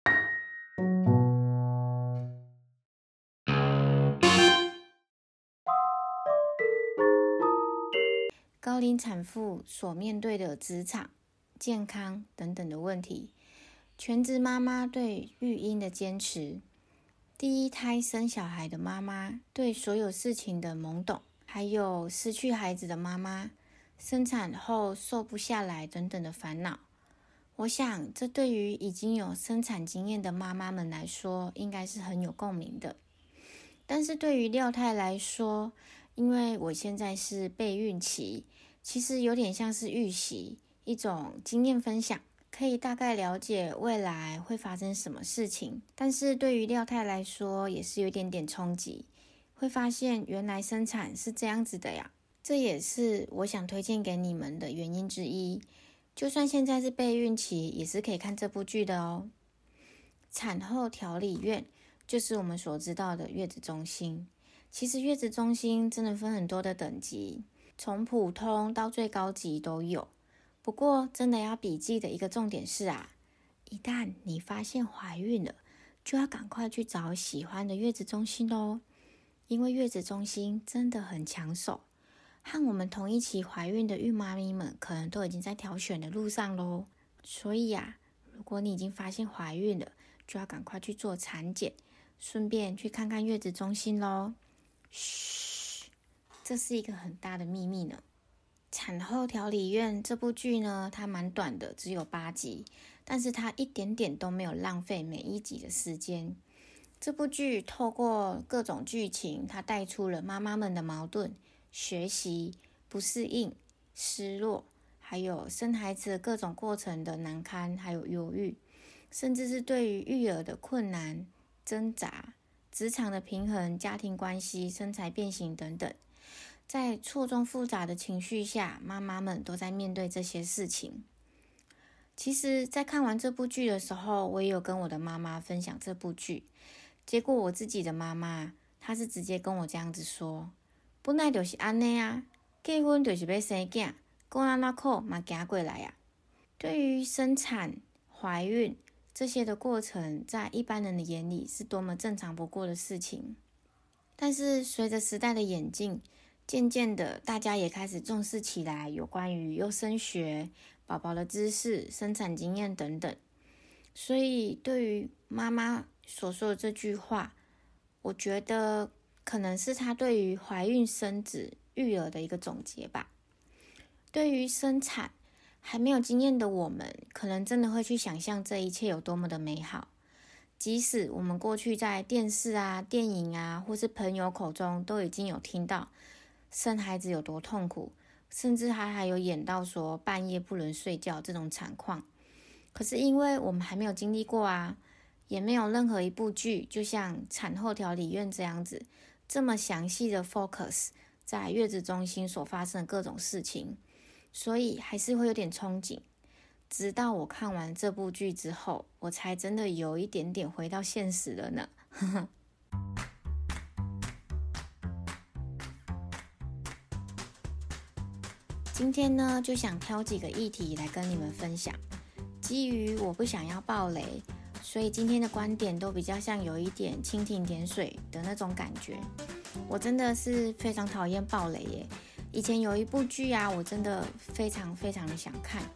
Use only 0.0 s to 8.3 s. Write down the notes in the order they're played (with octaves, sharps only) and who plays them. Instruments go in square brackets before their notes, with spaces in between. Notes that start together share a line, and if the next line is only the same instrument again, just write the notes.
[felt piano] A#6
F#3
B2
[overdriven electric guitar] C#2
[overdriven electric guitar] F#2 C#5 [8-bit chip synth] F4
[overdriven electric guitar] G5
[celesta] F5 F#5 C6 D#6 E6
D5 E5 C6 D6
A4 A#4 B6
D#4 G#4 C5 A#5 C#6 A6
E4 F4 A#4 A5 A#5 D#6
G4 A#4 C#5 C7 F7 F#7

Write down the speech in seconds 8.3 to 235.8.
高龄产妇所面对的职场、健康等等的问题，全职妈妈对育婴的坚持，第一胎生小孩的妈妈对所有事情的懵懂，还有失去孩子的妈妈生产后瘦不下来等等的烦恼。我想，这对于已经有生产经验的妈妈们来说，应该是很有共鸣的。但是对于廖太来说，因为我现在是备孕期，其实有点像是预习，一种经验分享，可以大概了解未来会发生什么事情。但是对于廖太来说，也是有点点冲击，会发现原来生产是这样子的呀。这也是我想推荐给你们的原因之一。就算现在是备孕期，也是可以看这部剧的哦。产后调理院就是我们所知道的月子中心。其实月子中心真的分很多的等级，从普通到最高级都有。不过真的要笔记的一个重点是啊，一旦你发现怀孕了，就要赶快去找喜欢的月子中心哦，因为月子中心真的很抢手。和我们同一期怀孕的孕妈咪们，可能都已经在挑选的路上喽。所以呀，如果你已经发现怀孕了，就要赶快去做产检，顺便去看看月子中心喽。嘘，这是一个很大的秘密呢。产后调理院这部剧呢，它蛮短的，只有八集，但是它一点点都没有浪费每一集的时间。这部剧透过各种剧情，它带出了妈妈们的矛盾。学习不适应、失落，还有生孩子的各种过程的难堪，还有忧郁，甚至是对于育儿的困难、挣扎、职场的平衡、家庭关系、身材变形等等，在错综复杂的情绪下，妈妈们都在面对这些事情。其实，在看完这部剧的时候，我也有跟我的妈妈分享这部剧，结果我自己的妈妈，她是直接跟我这样子说。本来就是安尼啊，结婚就是要生囝，过安那苦嘛行过来呀。对于生产、怀孕这些的过程，在一般人的眼里是多么正常不过的事情。但是随着时代的演进，渐渐的大家也开始重视起来有关于优生学、宝宝的知识、生产经验等等。所以对于妈妈所说的这句话，我觉得。可能是他对于怀孕生子育儿的一个总结吧。对于生产还没有经验的我们，可能真的会去想象这一切有多么的美好。即使我们过去在电视啊、电影啊，或是朋友口中都已经有听到生孩子有多痛苦，甚至还还有演到说半夜不能睡觉这种惨况。可是因为我们还没有经历过啊，也没有任何一部剧就像产后调理院这样子，这么详细的 focus 在月子中心所发生的各种事情，所以还是会有点憧憬。直到我看完这部剧之后，我才真的有一点点回到现实了呢。今天呢，就想挑几个议题来跟你们分享。基于我不想要爆雷，所以今天的观点都比较像有一点蜻蜓点水的那种感觉。我真的是非常讨厌爆雷耶！以前有一部剧啊，我真的非常非常的想看。